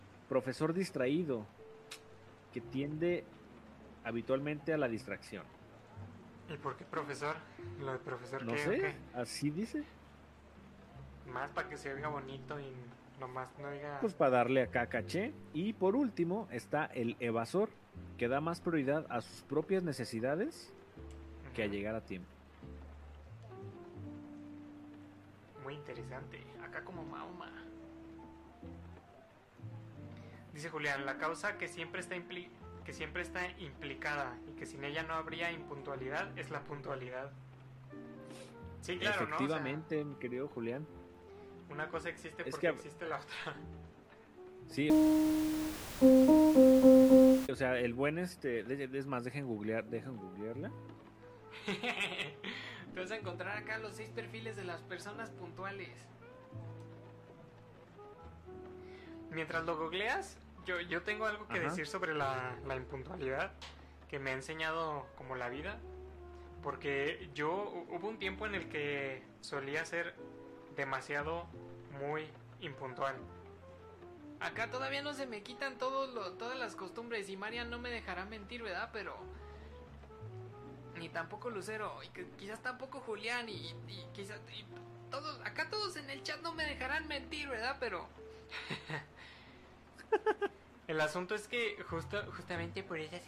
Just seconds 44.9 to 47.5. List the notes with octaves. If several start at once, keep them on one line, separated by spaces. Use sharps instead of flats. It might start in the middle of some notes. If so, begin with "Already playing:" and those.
Already playing: D#4
C4
D#4
C4
C4
C4